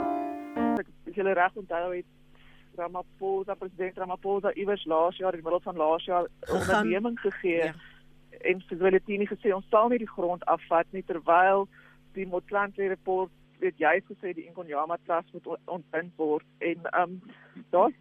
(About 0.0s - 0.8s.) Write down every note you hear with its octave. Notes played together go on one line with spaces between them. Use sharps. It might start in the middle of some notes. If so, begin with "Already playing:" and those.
Already playing: D4 E4 F4 G4
A#3 D4